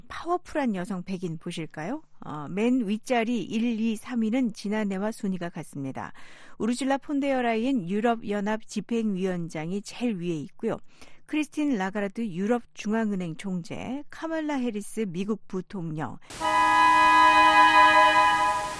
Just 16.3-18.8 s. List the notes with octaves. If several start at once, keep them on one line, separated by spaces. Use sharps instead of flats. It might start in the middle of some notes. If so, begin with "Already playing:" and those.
D#4 D#5 G#5 B5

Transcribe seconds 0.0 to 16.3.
파워풀한 여성 100인 보실까요? 어, 맨 윗자리 1, 2, 3위는 지난해와 순위가 같습니다. 우르줄라 폰데어라인 유럽연합 집행위원장이 제일 위에 있고요. 크리스틴 라가르드 유럽 중앙은행 총재, 카말라 해리스 미국 부통령,